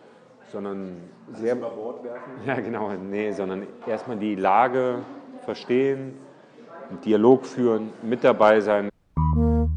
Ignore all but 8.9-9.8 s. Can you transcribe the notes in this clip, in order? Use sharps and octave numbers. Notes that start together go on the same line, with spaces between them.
D#2 B5
A#3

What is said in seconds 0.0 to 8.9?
sondern also sehr. Über Bord werfen? Ja, genau. Nee, sondern erstmal die Lage verstehen, einen Dialog führen, mit dabei sein.